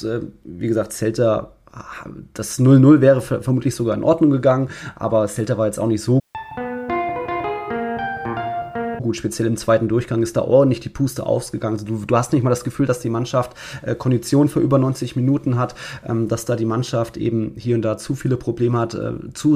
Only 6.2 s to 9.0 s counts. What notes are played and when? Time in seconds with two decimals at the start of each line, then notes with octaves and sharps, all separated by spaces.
6.35 A5
6.57 B3
6.90 F4
7.16 B4
7.28 F4
7.44 G#4
7.70 A#3
7.99 G5
8.25 A#2
8.37 F5
8.75 A#3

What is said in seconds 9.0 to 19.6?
gut. Speziell im zweiten Durchgang ist da ordentlich die Puste ausgegangen. Also du, du hast nicht mal das Gefühl, dass die Mannschaft äh, Kondition für über 90 Minuten hat, ähm, dass da die Mannschaft eben hier und da zu viele Probleme hat, äh, zu